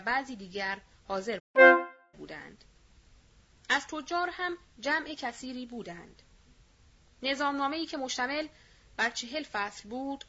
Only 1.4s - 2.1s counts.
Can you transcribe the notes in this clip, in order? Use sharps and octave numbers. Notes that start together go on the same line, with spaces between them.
C4 F4 C5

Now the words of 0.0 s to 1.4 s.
بعضی دیگر حاضر